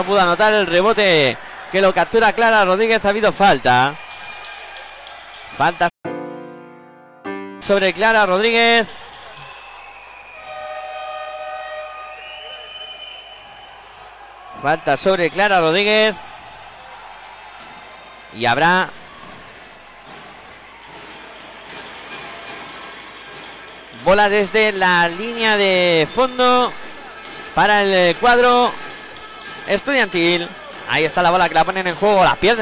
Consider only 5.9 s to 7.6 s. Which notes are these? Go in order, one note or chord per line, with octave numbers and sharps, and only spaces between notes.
D3 F3 B3 F4
G3 D4 G4